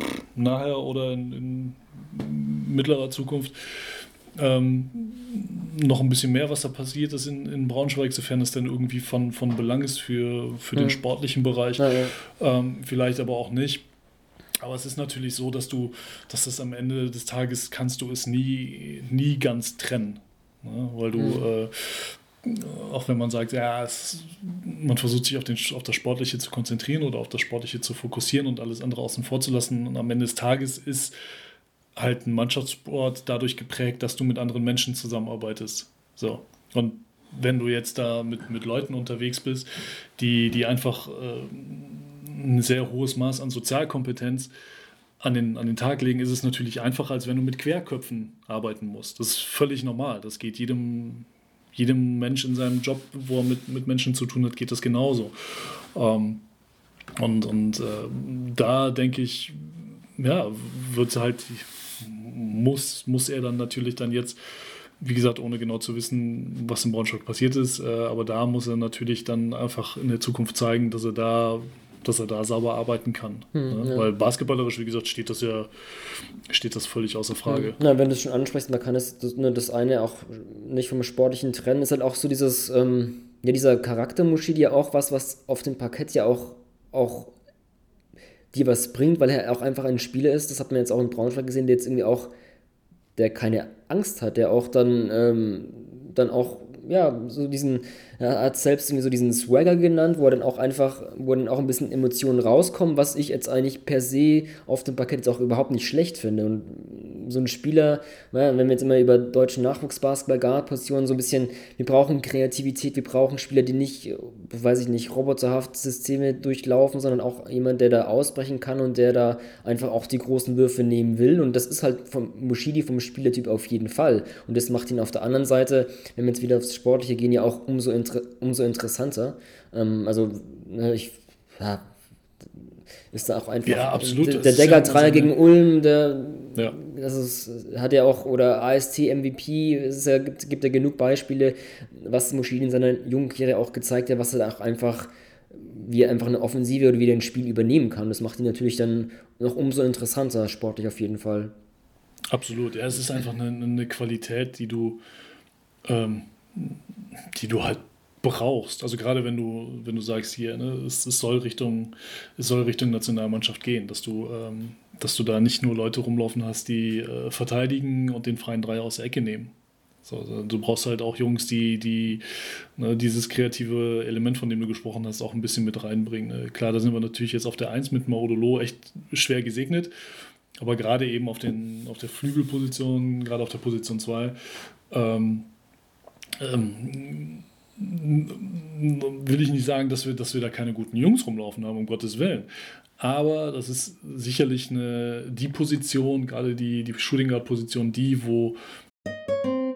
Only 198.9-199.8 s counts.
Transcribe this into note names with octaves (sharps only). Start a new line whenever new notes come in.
D#5
C#5
C4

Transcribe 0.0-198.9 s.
nachher oder in, in mittlerer Zukunft ähm, noch ein bisschen mehr, was da passiert ist in, in Braunschweig, sofern es dann irgendwie von, von Belang ist für, für den sportlichen Bereich. Ja, ja. Ähm, vielleicht aber auch nicht. Aber es ist natürlich so, dass du, dass das am Ende des Tages kannst du es nie, nie ganz trennen. Ne? Weil du, mhm. äh, auch wenn man sagt, ja, es, man versucht sich auf, den, auf das Sportliche zu konzentrieren oder auf das Sportliche zu fokussieren und alles andere außen vor zu lassen. Und am Ende des Tages ist halt ein Mannschaftssport dadurch geprägt, dass du mit anderen Menschen zusammenarbeitest. So. Und wenn du jetzt da mit, mit Leuten unterwegs bist, die, die einfach äh, ein sehr hohes Maß an Sozialkompetenz an den, an den Tag legen, ist es natürlich einfacher, als wenn du mit Querköpfen arbeiten musst. Das ist völlig normal. Das geht jedem, jedem Mensch in seinem Job, wo er mit, mit Menschen zu tun hat, geht das genauso. Ähm, und und äh, da denke ich, ja, wird halt, muss, muss er dann natürlich dann jetzt, wie gesagt, ohne genau zu wissen, was in Braunschweig passiert ist, äh, aber da muss er natürlich dann einfach in der Zukunft zeigen, dass er da dass er da sauber arbeiten kann. Hm, ne? ja. Weil basketballerisch, wie gesagt, steht das ja steht das völlig außer Frage. Hm. Na, wenn du es schon ansprichst, man kann es das, ne, das eine auch nicht vom sportlichen trennen, ist halt auch so dieses, ähm, ja, dieser Charaktermuschidi ja auch was, was auf dem Parkett ja auch, auch dir was bringt, weil er auch einfach ein Spieler ist, das hat man jetzt auch in Braunschweig gesehen, der jetzt irgendwie auch, der keine Angst hat, der auch dann, ähm, dann auch, ja, so diesen, er hat selbst irgendwie so diesen Swagger genannt, wo er dann auch einfach, wo dann auch ein bisschen Emotionen rauskommen, was ich jetzt eigentlich per se auf dem Parkett jetzt auch überhaupt nicht schlecht finde. Und so ein Spieler, wenn wir jetzt immer über deutschen Nachwuchsbasketball, Guard-Positionen so ein bisschen, wir brauchen Kreativität, wir brauchen Spieler, die nicht, weiß ich nicht, roboterhaft Systeme durchlaufen, sondern auch jemand, der da ausbrechen kann und der da einfach auch die großen Würfe nehmen will. Und das ist halt vom Mushidi, vom Spielertyp auf jeden Fall. Und das macht ihn auf der anderen Seite, wenn wir jetzt wieder aufs Sportliche gehen, ja auch umso interessanter inter umso interessanter. Ähm, also, ne, ich, ja, ist da auch einfach. Ja, absolut. Der, Degger-Dreier ja gegen Ulm, der. Ja. Das ist, hat ja auch, oder AST MVP, es ja, gibt ja genug Beispiele, was Moschini in seiner jungen Karriere auch gezeigt hat, was er auch einfach, wie er einfach eine Offensive oder wie er ein Spiel übernehmen kann. Das macht ihn natürlich dann noch umso interessanter, sportlich auf jeden Fall. Absolut, ja, es ist einfach eine, eine Qualität, die du, ähm, die du halt brauchst. Also gerade wenn du, wenn du sagst hier, ne, es, es, soll Richtung, es soll Richtung Nationalmannschaft gehen, dass du, ähm, dass du da nicht nur Leute rumlaufen hast, die äh, verteidigen und den freien Dreier aus der Ecke nehmen. So, du brauchst halt auch Jungs, die, die ne, dieses kreative Element, von dem du gesprochen hast, auch ein bisschen mit reinbringen. Ne? Klar, da sind wir natürlich jetzt auf der Eins mit Maudolo echt schwer gesegnet. aber gerade eben auf, den, auf der Flügelposition, gerade auf der Position 2, ähm, ähm, will ich nicht sagen, dass wir, dass wir da keine guten Jungs rumlaufen haben, um Gottes Willen. Aber das ist sicherlich eine, die Position, gerade die, die Shooting Guard Position, die, wo